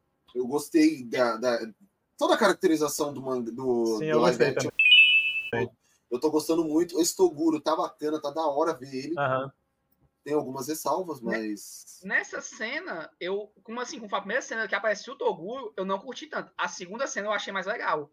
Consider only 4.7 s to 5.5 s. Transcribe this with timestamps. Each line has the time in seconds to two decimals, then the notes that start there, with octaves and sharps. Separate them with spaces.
4.79 E7
4.85 D#7
4.91 F#7
4.97 E7